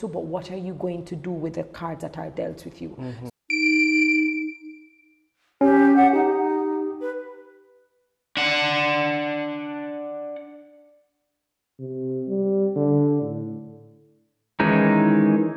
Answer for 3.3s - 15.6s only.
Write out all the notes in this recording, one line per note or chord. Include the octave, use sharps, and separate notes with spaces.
D#4 D7
C#4 G4
F#5
D#4 G4
B4
D4 F#5
C3
G3
D3
A2
D#3 E3 G#3 C#4 D#4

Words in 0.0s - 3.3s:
to, but what are you going to do with the cards that are dealt with you? Mm-hmm.